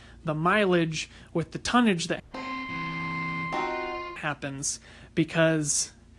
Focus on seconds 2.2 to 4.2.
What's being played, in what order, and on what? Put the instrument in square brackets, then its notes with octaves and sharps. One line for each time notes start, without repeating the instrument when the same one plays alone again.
[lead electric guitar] C4 C#5 [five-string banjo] C5 [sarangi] C6
[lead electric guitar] E3 C4
[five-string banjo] C4 D#4 [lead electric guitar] F4 [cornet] F#4